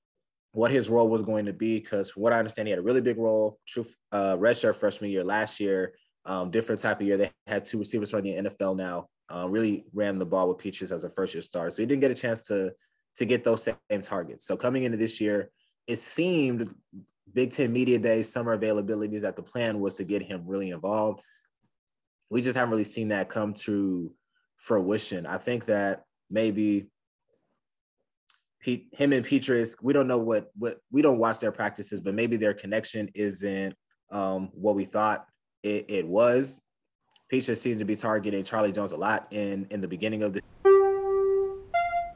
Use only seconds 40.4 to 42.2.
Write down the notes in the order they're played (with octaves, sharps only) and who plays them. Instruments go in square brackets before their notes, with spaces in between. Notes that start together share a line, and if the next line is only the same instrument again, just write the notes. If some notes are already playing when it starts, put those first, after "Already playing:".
[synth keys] G4
F5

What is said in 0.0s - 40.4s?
what his role was going to be because from what I understand, he had a really big role, true uh, redshirt freshman year last year, um, different type of year. They had two receivers from the NFL now. Uh, really ran the ball with Petras as a first year starter, so he didn't get a chance to to get those same targets. So coming into this year, it seemed Big Ten media Day, summer availabilities that the plan was to get him really involved. We just haven't really seen that come to fruition. I think that maybe Pete, him and Petras, we don't know what what we don't watch their practices, but maybe their connection isn't um, what we thought it, it was. Petras seemed to be targeting Charlie Jones a lot in in the beginning of the